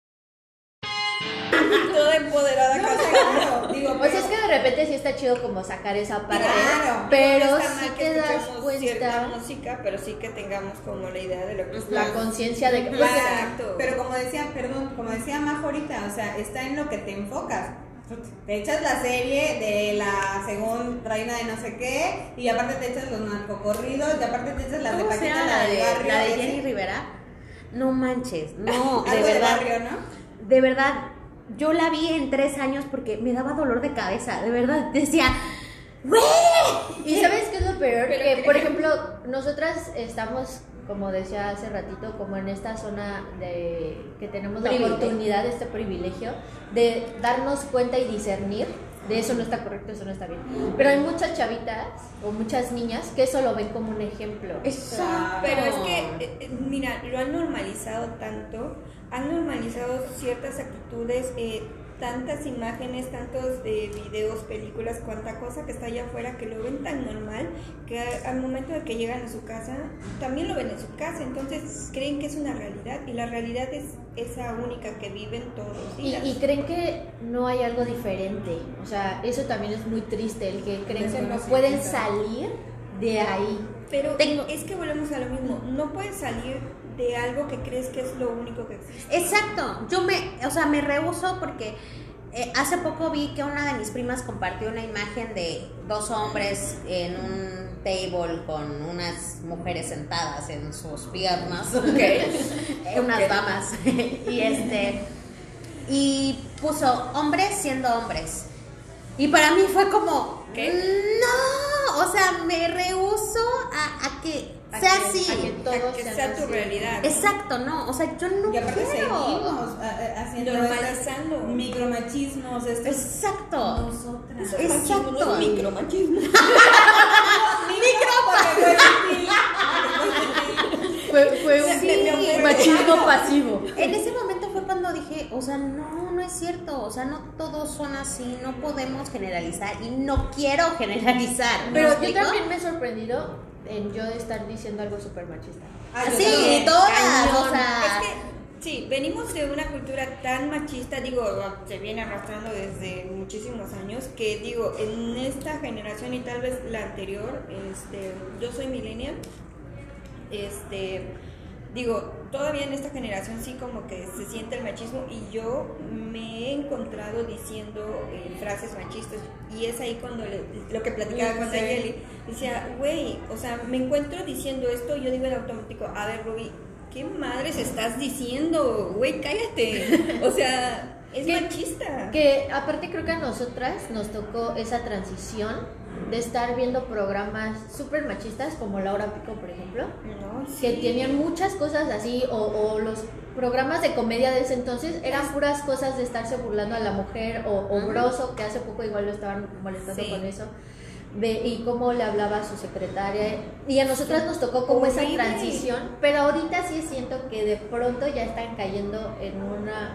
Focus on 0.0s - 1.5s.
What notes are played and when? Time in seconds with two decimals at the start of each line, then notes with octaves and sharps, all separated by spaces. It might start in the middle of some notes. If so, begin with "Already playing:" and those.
0.83 G#4 C6
1.21 G2 A3